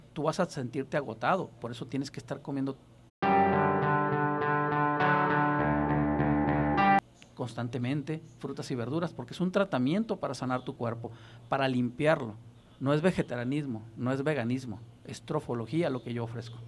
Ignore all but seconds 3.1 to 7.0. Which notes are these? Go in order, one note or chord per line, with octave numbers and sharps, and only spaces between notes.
F#2 G3 G4
D3
D3
D3
D3
D3
D3 F#3 F#4
D3
D2
D2
D2
D2
G3 G4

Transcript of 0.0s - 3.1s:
tú vas a sentirte agotado. Por eso tienes que estar comiendo